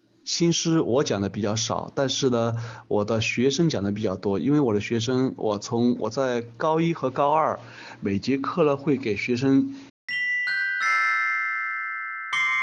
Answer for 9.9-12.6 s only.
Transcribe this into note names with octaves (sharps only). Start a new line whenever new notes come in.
B6 F7 G7
F#6 G6
E6 A6 C7
C6 D6 A#6 C7 C#7 G7